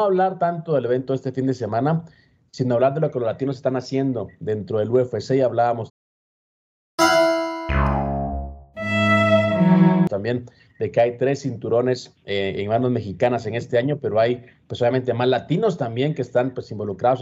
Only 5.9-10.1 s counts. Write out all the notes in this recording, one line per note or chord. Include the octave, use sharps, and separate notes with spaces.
E4 F5 F#5
C#2
G#2 E5
E3 F#3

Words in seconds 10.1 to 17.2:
también de que hay tres cinturones eh, en manos mexicanas en este año, pero hay pues obviamente más latinos también que están pues involucrados